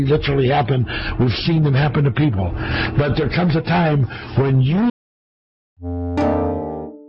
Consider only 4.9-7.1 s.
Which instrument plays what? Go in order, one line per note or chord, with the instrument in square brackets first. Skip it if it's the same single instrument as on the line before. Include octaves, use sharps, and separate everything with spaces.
[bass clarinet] F2
[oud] D#2 G4 [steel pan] D4 A4